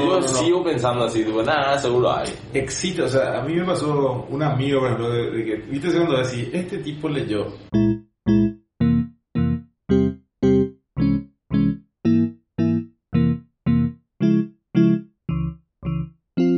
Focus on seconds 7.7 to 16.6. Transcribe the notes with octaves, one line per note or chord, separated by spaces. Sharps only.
C2 A#2 G#3 E4
C2 A#2 G#3 E4
F2 C3 E3 A#3
F2 C3 E3 A#3
E2 C3 G3 C4 G4
E2 C3 G3 C4 G4
C2 C3 E3 G#3 C#4
C2 C3 E3 G#3 C#4
G#2 E3 A#3 E4
G#2 E3 A#3 E4
F2 C3 E3 A#3
F2 C3 E3 A#3
C#3 F3 G#3 E4
C#3 F3 G#3 E4
C#2 C#3 E3
C#2 C#3 E3
F3 C4 F4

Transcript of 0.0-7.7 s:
No, yo no, no. sigo pensando así, tipo, nada, seguro hay. Existe, o sea, a mí me pasó un amigo, por ejemplo, de, de que, viste cuando decís, este tipo leyó